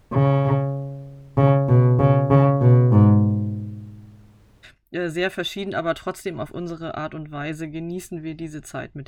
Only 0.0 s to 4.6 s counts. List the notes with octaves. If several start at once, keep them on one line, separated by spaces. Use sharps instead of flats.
C#3
C#3
B2
C#3
C#3
B2
G#2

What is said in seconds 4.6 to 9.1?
äh, sehr verschieden, aber trotzdem auf unsere Art und Weise genießen wir diese Zeit mit